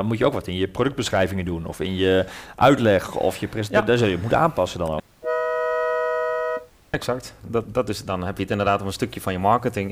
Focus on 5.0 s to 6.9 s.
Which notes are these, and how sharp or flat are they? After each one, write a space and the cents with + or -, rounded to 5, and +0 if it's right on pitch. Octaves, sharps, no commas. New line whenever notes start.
B4 -10 D#5 +30